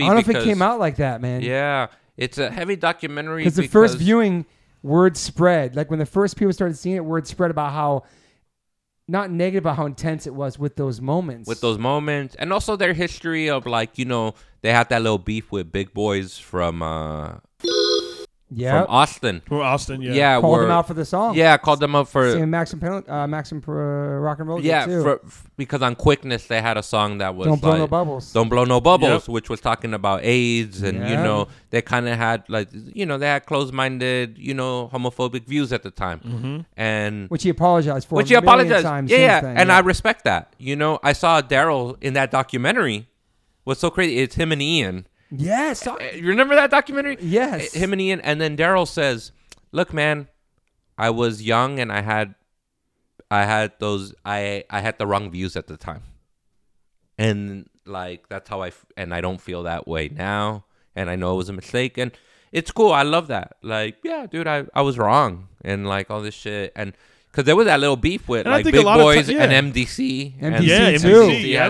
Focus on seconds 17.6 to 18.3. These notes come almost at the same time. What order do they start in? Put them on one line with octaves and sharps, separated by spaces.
F4 B4 G#4